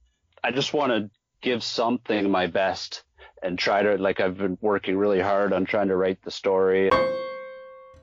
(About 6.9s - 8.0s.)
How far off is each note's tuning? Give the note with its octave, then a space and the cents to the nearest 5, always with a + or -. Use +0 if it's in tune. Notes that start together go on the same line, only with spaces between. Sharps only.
C5 +0 C#6 +0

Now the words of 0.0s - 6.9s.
I just want to give something my best and try to like I've been working really hard on trying to write the story